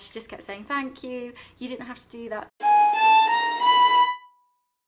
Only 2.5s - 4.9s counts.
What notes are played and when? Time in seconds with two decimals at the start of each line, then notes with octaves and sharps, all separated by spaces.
2.63 G#5
2.96 A5
3.30 A#5
3.63 B5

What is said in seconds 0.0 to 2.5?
she just kept saying, Thank you. You didn't have to do that.